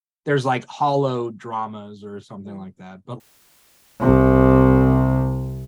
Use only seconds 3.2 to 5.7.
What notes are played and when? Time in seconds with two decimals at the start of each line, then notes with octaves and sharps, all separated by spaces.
4.00 C2 C3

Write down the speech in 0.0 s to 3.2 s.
There's like holodramas or something mm-hmm. like that, but